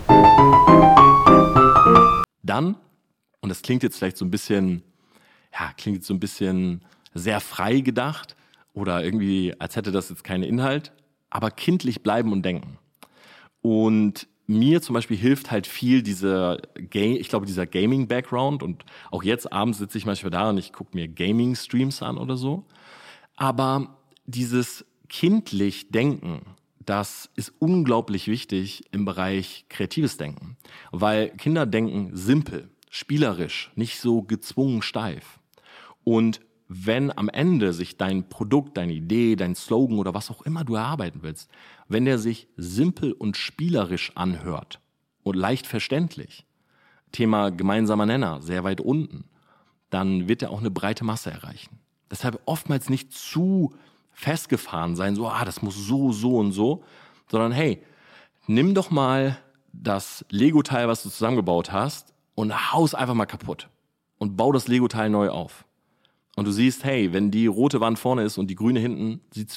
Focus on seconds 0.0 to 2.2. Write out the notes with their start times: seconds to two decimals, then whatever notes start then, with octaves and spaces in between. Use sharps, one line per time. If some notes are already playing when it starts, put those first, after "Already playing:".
0.09 C3 D#3 G#3 A5
0.24 A5
0.38 C#3 B5
0.53 B5
0.67 E3 G3 C4 D#4 C6
0.82 G5
0.97 C#3 C#6
1.26 E3 G3 C4 D#4 D6
1.55 C3 E6
1.76 D#6
1.85 F3 A#3
1.95 D6